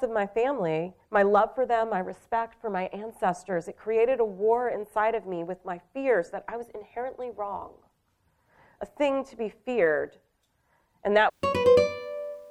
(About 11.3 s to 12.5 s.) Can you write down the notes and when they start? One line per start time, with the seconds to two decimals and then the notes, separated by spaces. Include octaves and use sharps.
11.43 C#5
11.55 B4
11.66 C5
11.77 D5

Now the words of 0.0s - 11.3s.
of my family, my love for them, my respect for my ancestors. It created a war inside of me with my fears that I was inherently wrong, a thing to be feared. And that